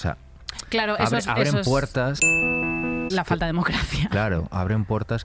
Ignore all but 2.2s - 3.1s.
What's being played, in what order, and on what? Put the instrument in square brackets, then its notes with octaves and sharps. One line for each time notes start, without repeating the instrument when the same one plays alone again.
[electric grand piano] E3 [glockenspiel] E7
[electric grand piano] B3
E3
B3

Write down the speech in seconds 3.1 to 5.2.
la falta de democracia. claro, abren puertas